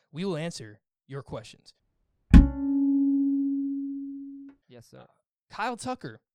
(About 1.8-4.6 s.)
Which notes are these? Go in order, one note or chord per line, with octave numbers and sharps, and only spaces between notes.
C#4 D4